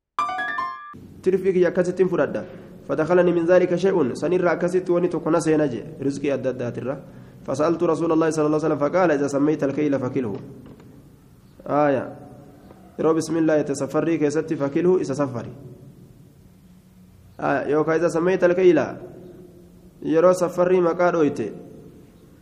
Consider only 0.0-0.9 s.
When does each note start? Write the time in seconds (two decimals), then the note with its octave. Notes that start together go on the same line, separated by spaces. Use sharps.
0.19 D6
0.28 F#5
0.38 G#6
0.48 A6
0.58 C6